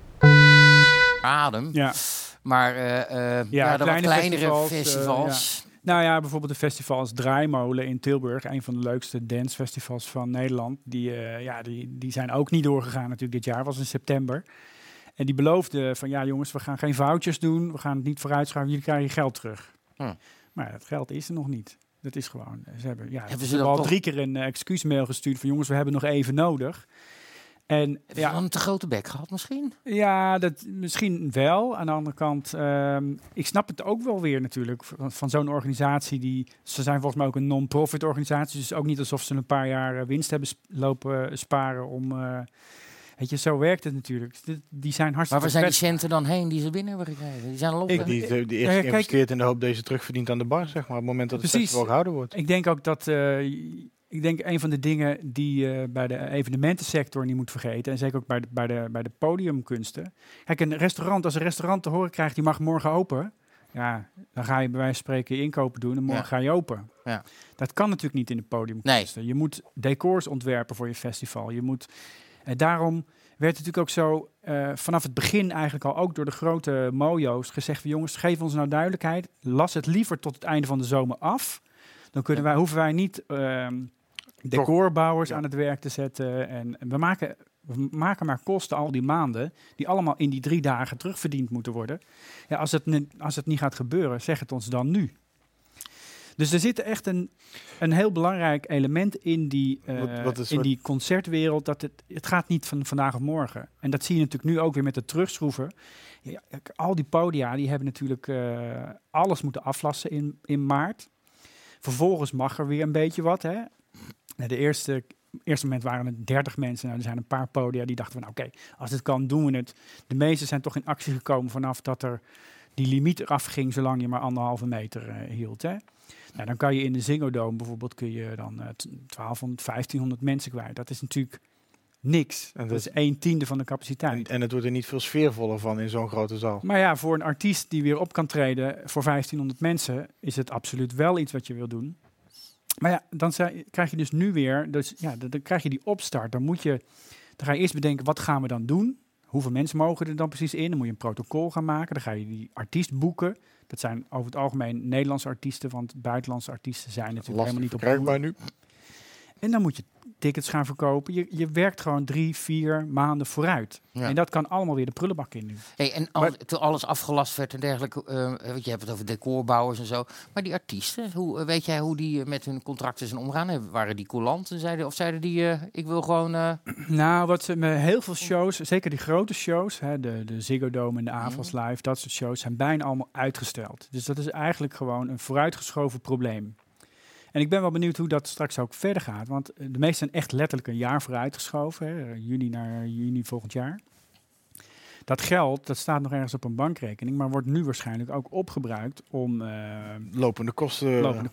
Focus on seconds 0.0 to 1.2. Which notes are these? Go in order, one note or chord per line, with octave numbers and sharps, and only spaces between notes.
D3 B4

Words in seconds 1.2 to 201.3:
adem. Ja. Maar eh, ja, de wat kleine kleinere festivals, festivals. Nou ja, bijvoorbeeld festival als Draaimolen in Tilburg, een van de leukste dancefestivals van Nederland. Die, eh, ja, die, die zijn ook niet doorgegaan natuurlijk dit jaar, was in september. En die beloofden van ja jongens, we gaan geen foutjes doen, we gaan het niet vooruitschuiven, jullie krijgen je geld terug. Hm. Maar dat geld is er nog niet. Dat is gewoon, ze hebben, ja, Hebben ze ze al drie keer een excuusmail gestuurd van jongens, we hebben nog even nodig. En ja, een te grote bek gehad misschien? ja, dat misschien wel. Aan de andere kant, ehm, ik snap het ook wel weer natuurlijk van, van zo'n organisatie die, ze zijn volgens mij ook een non-profit organisatie, dus ook niet alsof ze een paar jaar eh, winst hebben sp- lopen sparen om, eh, weet je, zo werkt het natuurlijk. Die, die zijn Maar hartstikke waar zijn die centen dan heen die ze binnen hebben gekregen? Die zijn al op. Die, die, die kijk- investeert in de hoop deze terugverdient aan de bar, zeg maar. Op het moment dat het Precies. festival gehouden wordt. Ik denk ook dat, eh, ik denk een van de dingen die eh, bij de evenementensector niet moet vergeten, en zeker ook bij de, bij, de, bij de podiumkunsten. Kijk, een restaurant, als een restaurant te horen krijgt, die mag morgen open. Ja, dan ga je bij wijze van spreken je inkopen doen en morgen Ja. ga je open. Ja. Dat kan natuurlijk niet in de podiumkunsten. Je moet decors ontwerpen voor je festival. Je moet, en daarom werd het natuurlijk ook zo eh, vanaf het begin eigenlijk al ook door de grote mojo's gezegd van jongens, geef ons nou duidelijkheid. Las het liever tot het einde van de zomer af. Dan kunnen wij, hoeven wij niet ehm, decorbouwers aan het werk te zetten. En we maken, we maken maar kosten al die maanden, die allemaal in die drie dagen terugverdiend moeten worden. Ja, als, het, als het niet gaat gebeuren, zeg het ons dan nu. Dus er zit echt een, een heel belangrijk element in die, eh, Wat- wat is in die concertwereld. Dat het, het gaat niet van vandaag op morgen. En dat zie je natuurlijk nu ook weer met de terugschroeven. Ja, al die podia die hebben natuurlijk eh, alles moeten aflassen in, in maart. Vervolgens mag er weer een beetje wat. Hè? Nou, de eerste, eerste moment waren het 30 mensen. Nou, er zijn een paar podia die dachten van oké, als het kan, doen we het. De meeste zijn toch in actie gekomen vanaf dat er die limiet eraf ging, zolang je maar anderhalve meter eh, hield. Hè? Nou, dan kan je in de Ziggo Dome bijvoorbeeld kun je dan eh, t- 1200, 1500 mensen kwijt. Dat is natuurlijk niks. En dat, dat- is een tiende van de capaciteit. En, en het wordt er niet veel sfeervoller van in zo'n grote zaal. Maar ja, voor een artiest die weer op kan treden voor 1500 mensen, is het absoluut wel iets wat je wil doen. Maar ja, dan krijg je dus nu weer, dus ja, dan, dan krijg je die opstart. Dan moet je, dan ga je eerst bedenken, wat gaan we dan doen? Hoeveel mensen mogen er dan precies in? Dan moet je een protocol gaan maken. Dan ga je die artiest boeken. Dat zijn over het algemeen Nederlandse artiesten, want buitenlandse artiesten zijn natuurlijk Lastig helemaal niet op nu. En dan moet je tickets gaan verkopen. Je, je werkt gewoon drie, vier maanden vooruit. Ja. En dat kan allemaal weer de prullenbak in nu. Hey, en al, toen alles afgelast werd en dergelijke, want je hebt het over decorbouwers en zo. Maar die artiesten, hoe, eh, weet jij hoe die eh, met hun contracten zijn omgaan? Waren die coulant en zeiden, of zeiden die, ik wil gewoon... Nou, wat ze met heel veel shows, zeker die grote shows, hè, de, de Ziggo Dome en de Avals Live, dat soort shows, zijn bijna allemaal uitgesteld. Dus dat is eigenlijk gewoon een vooruitgeschoven probleem. En ik ben wel benieuwd hoe dat straks ook verder gaat. Want eh, de meeste zijn echt letterlijk een jaar vooruitgeschoven. Hè, juni naar juni volgend jaar. Dat geld, dat staat nog ergens op een bankrekening, maar wordt nu waarschijnlijk ook opgebruikt om eh, Lopende kosten. lopende